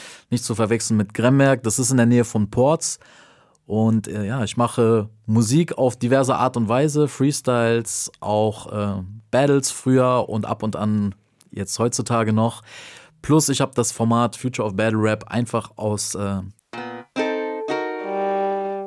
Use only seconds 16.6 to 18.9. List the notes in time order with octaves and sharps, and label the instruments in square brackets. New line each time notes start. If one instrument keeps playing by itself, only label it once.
[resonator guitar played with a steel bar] A#2 B3
C4 D#4 A4
D#4 F#4 A#4
[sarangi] G3